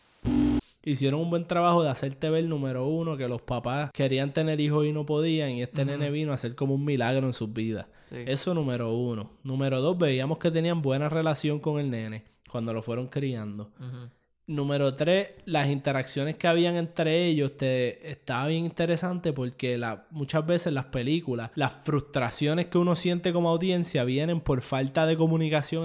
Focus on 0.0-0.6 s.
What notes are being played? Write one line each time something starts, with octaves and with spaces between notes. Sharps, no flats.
B1 B2 B3 D4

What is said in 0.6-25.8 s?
hicieron un buen trabajo de hacerte ver, número uno, que los papás querían tener hijos y no podían, y este nene vino a hacer como un milagro en sus vidas. Sí. Eso número uno. Número dos, veíamos que tenían buena relación con el nene cuando lo fueron criando. Número tres, las interacciones que habían entre ellos te estaba bien interesante porque la, muchas veces las películas, las frustraciones que uno siente como audiencia vienen por falta de comunicación